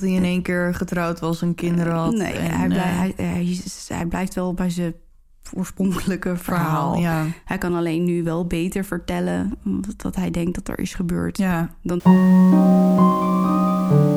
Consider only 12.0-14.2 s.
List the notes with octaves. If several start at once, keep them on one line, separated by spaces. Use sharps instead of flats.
F#3 A#5
C4 D#4
F#3 C6
D6
C4 D#4 D#6
D6
D3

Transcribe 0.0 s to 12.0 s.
hij in één keer getrouwd was en kinderen had. Nee, en, hij, blij- eh, hij, hij, hij blijft wel bij zijn oorspronkelijke verhaal. verhaal. Ja, Hij kan alleen nu wel beter vertellen wat, hij denkt dat er is gebeurd ja, dan